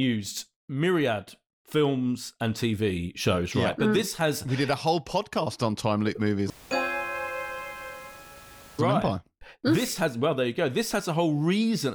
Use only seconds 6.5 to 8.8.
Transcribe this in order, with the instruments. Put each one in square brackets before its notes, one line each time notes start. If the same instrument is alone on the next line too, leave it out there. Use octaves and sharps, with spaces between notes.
[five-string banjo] C4 F4 [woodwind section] C5 [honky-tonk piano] C#5 G#5 [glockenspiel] E6 G#6 D#7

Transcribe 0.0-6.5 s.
used myriad films and TV shows, right? Yeah. But this has We did a whole podcast on time loop movies